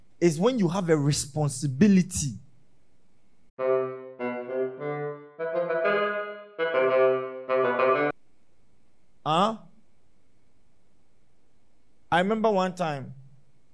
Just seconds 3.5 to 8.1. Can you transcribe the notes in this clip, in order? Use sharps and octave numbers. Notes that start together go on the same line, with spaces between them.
C3
B2
C3
D3
E3
F3
E3
G#3
E3
C3
C3
C3
B2
C3
D3